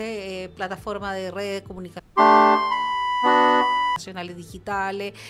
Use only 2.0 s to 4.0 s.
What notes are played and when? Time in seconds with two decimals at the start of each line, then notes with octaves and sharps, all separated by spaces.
2.17 A3 D4 G4 C6
2.71 B5
3.23 B3 D4 F#4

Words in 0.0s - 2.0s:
eh, plataforma de redes